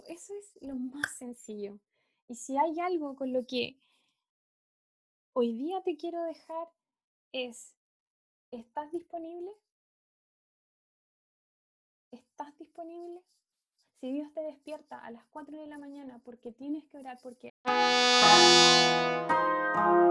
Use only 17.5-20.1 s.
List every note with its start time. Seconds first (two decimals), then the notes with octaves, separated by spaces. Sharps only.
17.68 B3 G#4
18.21 E3 G#3 F4
19.29 D#4 C5 C6
19.74 F3 G#3